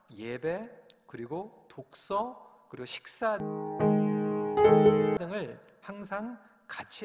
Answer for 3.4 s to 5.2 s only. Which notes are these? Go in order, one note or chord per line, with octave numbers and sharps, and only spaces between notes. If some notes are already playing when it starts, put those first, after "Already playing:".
Already playing: D#3 G#3
D#3 G#3
G#4
D#3 G#3 A4
A4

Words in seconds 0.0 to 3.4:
예배 그리고 독서 그리고 식사